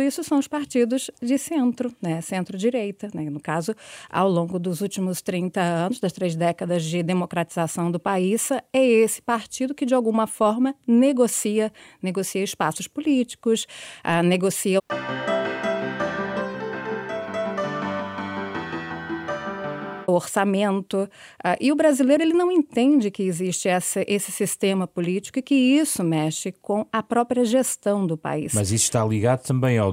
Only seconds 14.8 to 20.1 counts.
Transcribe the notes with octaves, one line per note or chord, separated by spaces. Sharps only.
C2 D5
C3
G3 E5
C2
G3 E5
C3
E2 D5
G3
G3 C5
C3
A4
C2
A4
G3
G2 E5
G2
E5
G3
D5
D3
G2
G2
G2
G3
E2
E2
E2
E3
D2 D5
G3
D3
G3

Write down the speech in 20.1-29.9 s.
orçamento. Uh, e o brasileiro ele não entende que existe essa, esse sistema político e que isso mexe com a própria gestão do país. Mas isso está ligado também ao